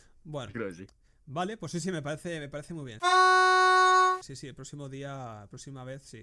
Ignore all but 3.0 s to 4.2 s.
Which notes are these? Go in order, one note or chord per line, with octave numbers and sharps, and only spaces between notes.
F#4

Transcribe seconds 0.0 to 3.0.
Bueno, Creo que sí. vale, pues sí, sí, me parece, me parece muy bien.